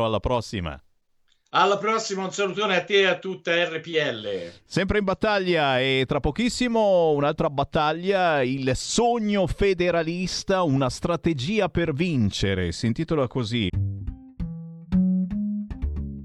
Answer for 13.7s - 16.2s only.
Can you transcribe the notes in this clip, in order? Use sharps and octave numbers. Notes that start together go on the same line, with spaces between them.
G2
C4
E3
F#3
G#3
C4
D2
C#2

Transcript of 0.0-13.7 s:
alla prossima. Alla prossima, un salutone a te e a tutta RPL. Sempre in battaglia e tra pochissimo un'altra battaglia, il sogno federalista, una strategia per vincere. Si intitola così